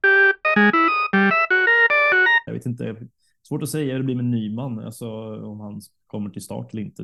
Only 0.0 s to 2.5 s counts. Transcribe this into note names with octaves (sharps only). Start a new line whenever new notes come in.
G4
D#5
G#3
E4
D#6
G3
E5
F#4
A#4
D5
F#4
A#5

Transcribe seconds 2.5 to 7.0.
Jag vet inte. Svårt att säga hur det blir med Nyman, alltså om han kommer till start eller inte.